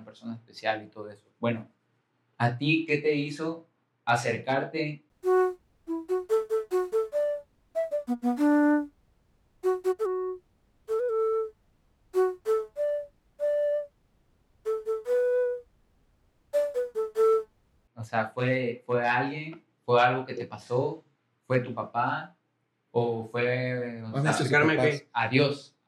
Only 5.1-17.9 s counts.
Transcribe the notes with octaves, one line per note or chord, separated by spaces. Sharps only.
F#4
E4
F#4
A4
A4
F#4
A4
D5
E5
D5
B3
B3
D4
F#4
F#4
A4
F#4
A4
B4
A4
F#4
A4
D5
D5
A4
A4
B4
D5
B4
A4
A4